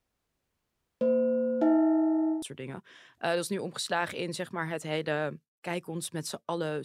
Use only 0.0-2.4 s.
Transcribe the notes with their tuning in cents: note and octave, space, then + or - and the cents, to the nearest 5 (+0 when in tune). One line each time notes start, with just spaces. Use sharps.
A#3 +0 C5 -35
D#4 +30 E5 +0 G#5 +0